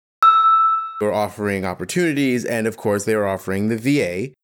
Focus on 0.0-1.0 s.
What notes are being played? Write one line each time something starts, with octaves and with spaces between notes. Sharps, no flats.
E6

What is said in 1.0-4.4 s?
were offering opportunities, and of course they were offering the VA.